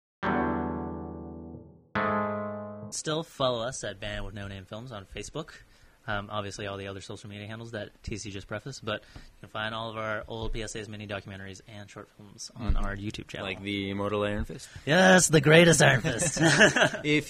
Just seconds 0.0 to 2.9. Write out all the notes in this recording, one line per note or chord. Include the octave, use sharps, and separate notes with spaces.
E2 D3 F#3 G3
G#2 G#3 A3